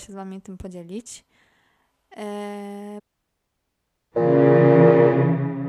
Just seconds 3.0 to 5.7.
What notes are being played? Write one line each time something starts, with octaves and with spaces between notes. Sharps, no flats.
A#2 C#3 E3